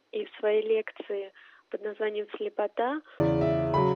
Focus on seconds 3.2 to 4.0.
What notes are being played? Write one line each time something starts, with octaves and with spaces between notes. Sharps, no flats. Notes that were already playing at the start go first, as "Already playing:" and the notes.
Already playing: E2 C#3 E3 D5
E5
C#3 F#3 B5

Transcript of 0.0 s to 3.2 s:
И в своей лекции под названием «Слепота»